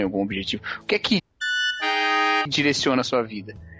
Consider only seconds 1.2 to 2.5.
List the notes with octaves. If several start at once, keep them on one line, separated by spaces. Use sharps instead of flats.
F#6 A6
D#4 G#4 G5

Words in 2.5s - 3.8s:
direciona a sua vida?